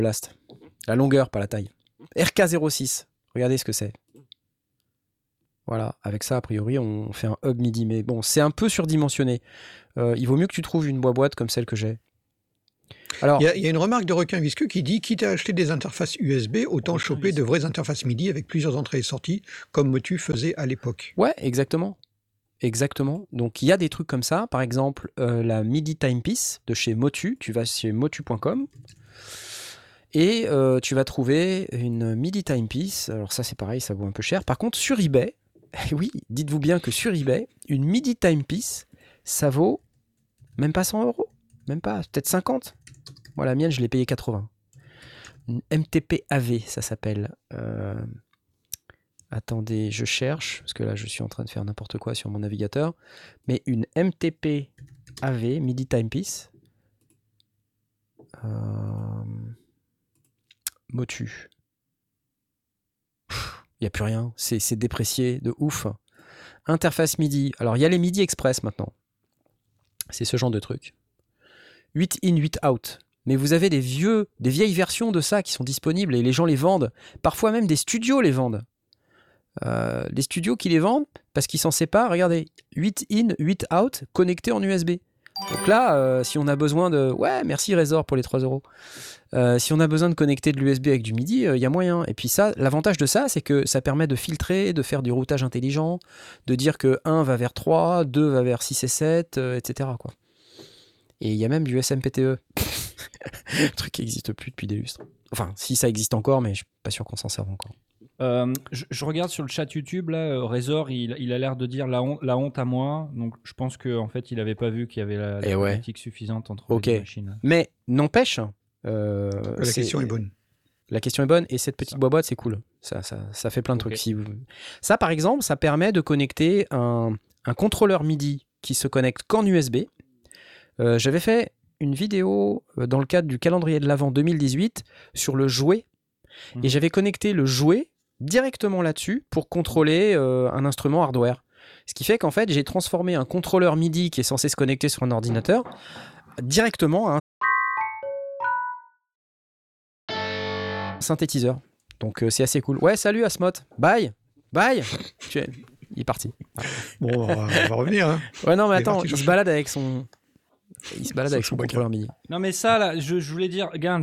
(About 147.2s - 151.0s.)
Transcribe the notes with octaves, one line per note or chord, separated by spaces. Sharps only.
C6 C#6 D#6 G6 A#6 B6
A5 C#7
C#5
A#5 B5 F#6
G2 A4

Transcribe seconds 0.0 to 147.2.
Blast. La longueur, pas la taille. RK06. Regardez ce que c'est. Voilà, avec ça, a priori, on fait un hub MIDI. Mais bon, c'est un peu surdimensionné. Euh, il vaut mieux que tu trouves une boîte comme celle que j'ai. Alors, Il y, a, il y a une remarque de requin visqueux qui dit quitte à acheter des interfaces USB, autant Requin choper de vraies interfaces MIDI avec plusieurs entrées et sorties, comme Motu faisait à l'époque. ouais, exactement. Exactement. Donc, il y a des trucs comme ça. Par exemple, euh, la MIDI Timepiece de chez Motu. Tu vas chez motu.com et euh, tu vas trouver une MIDI Timepiece. Alors, ça, c'est pareil, ça vaut un peu cher. Par contre, sur eBay, oui, dites-vous bien que sur eBay, une MIDI Timepiece, ça vaut même pas 100 euros. Même pas, peut-être 50. Moi, la mienne, je l'ai payé 80. Une MTP AV, ça s'appelle. Euh, Attendez, je cherche, parce que là, je suis en train de faire n'importe quoi sur mon navigateur. Mais une MTP AV, MIDI Timepiece. Euh... Motu. Il n'y a plus rien. C'est déprécié de ouf. Interface MIDI. Alors, il y a les MIDI Express maintenant. C'est ce genre de truc. 8 in, 8 out. Mais vous avez des vieux, des vieilles versions de ça qui sont disponibles et les gens les vendent. Parfois même des studios les vendent. Euh, les studios qui les vendent parce qu'ils s'en séparent. Regardez, 8 in, 8 out connectés en USB. Donc là, euh, si on a besoin de... Ouais, merci Razor pour les 3 euros. Euh, si on a besoin de connecter de l'USB avec du MIDI, il y a moyen. Et puis ça, l'avantage de ça, c'est que ça permet de filtrer, de faire du routage intelligent, de dire que 1 va vers 3, 2 va vers 6 et 7, euh, etc. Et il y a même du SMPTE. Le truc qui n'existe plus depuis des lustres. Enfin, si ça existe encore, mais je suis pas sûr qu'on s'en serve encore. Euh, je, je regarde sur le chat YouTube là, euh, Razor, il, il a l'air de dire la honte, la honte à moi. Donc je pense que en fait, il avait pas vu qu'il y avait la, la Eh ouais. politique suffisante entre les deux machines. Mais n'empêche, euh, La question est bonne. La question est bonne et cette petite boîte c'est cool. Ça, ça, ça fait plein de trucs. Si vous- Ça, par exemple, ça permet de connecter un, un contrôleur MIDI qui se connecte qu'en USB. Euh, J'avais fait une vidéo dans le cadre du calendrier de l'Avent 2018 sur le jouet Mhm. et j'avais connecté le jouet directement là-dessus pour contrôler euh, un instrument hardware. Ce qui fait qu'en fait, j'ai transformé un contrôleur MIDI qui est censé se connecter sur un ordinateur directement à un